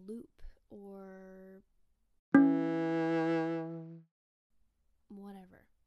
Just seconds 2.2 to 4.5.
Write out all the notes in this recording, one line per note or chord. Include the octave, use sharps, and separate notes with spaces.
E3 C#4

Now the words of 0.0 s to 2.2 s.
loop or